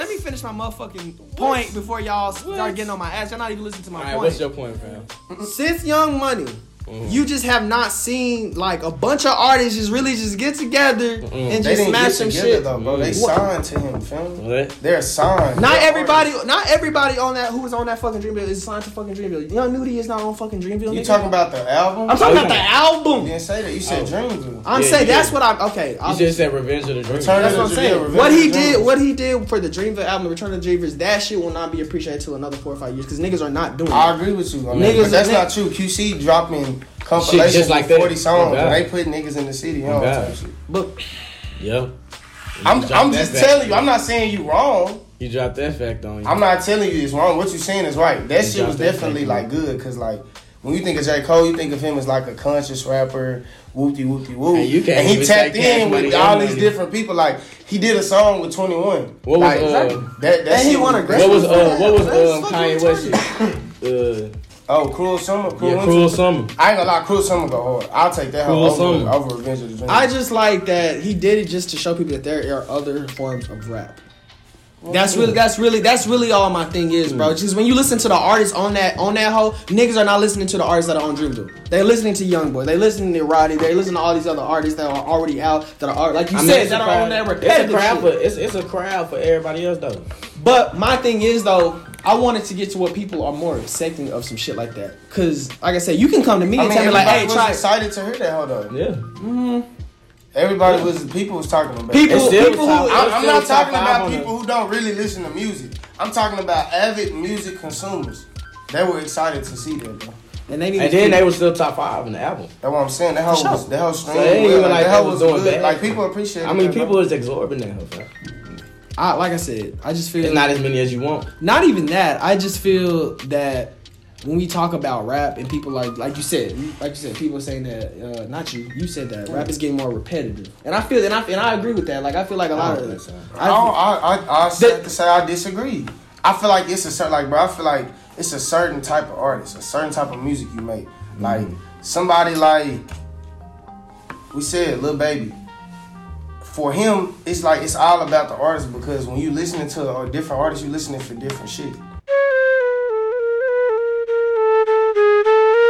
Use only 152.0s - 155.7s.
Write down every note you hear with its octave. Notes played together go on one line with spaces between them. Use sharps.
C#5
C5
B4
A4
B4
A#4
C5
B4
A4
A#4
A#4
A4
A4
G#4
A4
A#4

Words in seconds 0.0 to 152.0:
let me finish my motherfucking point what? before y'all start getting on my ass. Y'all not even listening to my All right, point. What's your point, fam? Since Young Money Mm-hmm. You just have not seen like a bunch of artists just really just get together mm. and mm-hmm. just smash some shit. Though, bro, they signed to him. Fam. What? They're signed. Not They're everybody. Artists. Not everybody on that who was on that fucking Dreamville is signed to fucking Dreamville. Young Nudy is not on fucking Dreamville. You nigga. talking about the album? I'm talking about the album. You didn't say that. You said oh. Dreamville. I'm yeah, saying that's did. what I'm Okay. You I'm, just said Revenge of the Dreamville. That's what I'm saying. What he did. What he did for the Dreamville album, Return of the Dreamville, that shit will not be appreciated until another four or five years because niggas are not doing. I agree with you. I mean, niggas, that's not true. QC dropping Compilation just like forty songs. Oh, they put niggas in the city You oh, know, But yeah, I'm I'm just telling you. I'm not saying you wrong. You dropped that fact on you. I'm not telling you it's wrong. What you saying is right. That you shit was definitely like good because like when you think of J. Cole, you think of him as like a conscious rapper, whoopty whoopty whoop. And, and he tapped in with all these different people. Like he did a song with Twenty One. What was like, uh, that? That he won a Grammy. What was uh, what was um, Kanye West? Uh, Oh, Cruel Summer. Cruel, yeah, Winter. Cruel Summer. I ain't gonna lie, Cruel Summer go hard. I'll take that Cruel over, Summer. over Revenge of the I just like that he did it just to show people that there are other forms of rap. That's mm. really, that's really, that's really all my thing is, bro. Mm. Just when you listen to the artists on that, on that whole, niggas are not listening to the artists that are on Dream They're listening to YoungBoy. They listening to Roddy. They listening to all these other artists that are already out. That are like you I said, mean, that are crowd. on that repetitive. It's a crowd, shit. but it's it's a crowd for everybody else though. But my thing is though, I wanted to get to what people are more accepting of some shit like that. Cause like I said, you can come to me I and mean, tell me like, everybody hey, was try. excited to hear that. Hold on. Yeah. Mm-hmm. Everybody was people was talking about. People, people top- who, I'm, I'm not talking about on the- people who don't really listen to music. I'm talking about avid music consumers. They were excited to see that, bro. and they And then keep- they were still top five in the album. That's what I'm saying. That whole sure. was, that whole stream. So it well, like that they whole was was doing good. bad. Like people appreciate. I mean, that, bro. people is absorbing that. Bro. I, like I said, I just feel It's not as many as you want. not even that. I just feel that when we talk about rap and people like like you said, like you said, people are saying that uh, not you. You said that rap is getting more repetitive, and I feel and I and I agree with that. Like I feel like a lot don't of think so. I, I, I, I said to say I disagree. I feel like it's a certain like, bro. I feel like it's a certain type of artist, a certain type of music you make. Like somebody like we said, Lil Baby. For him, it's like it's all about the artist because when you listening to a different artist, you listening for different shit.